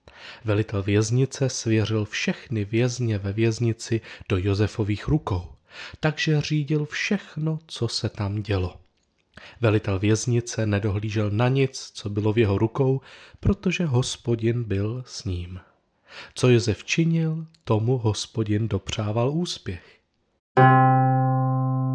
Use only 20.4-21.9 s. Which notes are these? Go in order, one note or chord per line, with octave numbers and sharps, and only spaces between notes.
C3